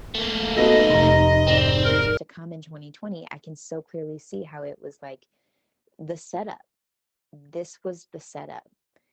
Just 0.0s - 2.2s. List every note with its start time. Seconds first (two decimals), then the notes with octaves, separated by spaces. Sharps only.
0.15 A3 A#3
0.56 B3 D#4 F#4 A4 B4 D#5
0.90 F1 A#5 C6
1.47 G#2 C4 D5
1.84 A#4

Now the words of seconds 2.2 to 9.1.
to come in 2020, I can so clearly see how it was like the setup. This was the setup.